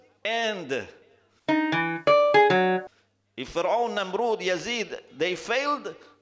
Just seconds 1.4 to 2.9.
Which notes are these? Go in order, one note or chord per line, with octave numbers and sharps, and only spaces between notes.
D#4
E3
D5
G#4
F#3